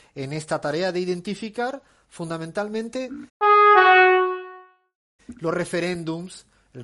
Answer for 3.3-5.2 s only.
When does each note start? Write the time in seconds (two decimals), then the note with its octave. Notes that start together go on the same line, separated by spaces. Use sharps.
3.42 G#4
3.75 F#4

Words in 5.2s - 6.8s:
los referéndums, el